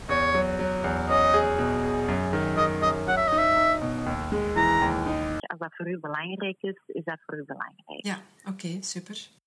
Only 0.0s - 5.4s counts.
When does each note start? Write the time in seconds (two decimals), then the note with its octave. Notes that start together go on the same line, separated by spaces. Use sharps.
0.09 E2 C#5
0.34 F#3
0.59 F#3
0.84 E2
1.09 C#4 D#5
1.34 G#4
1.58 B2
1.83 G#4
2.08 F#2
2.33 D#3
2.57 D#3 D#5
2.82 F#2 D#5
3.08 F#3 F#5
3.17 E5
3.27 D#5
3.32 D#4
3.38 E5
3.56 D#4
3.82 B2
4.06 D#2
4.32 G#3
4.56 E3 A#5
4.81 D#2
5.06 D#4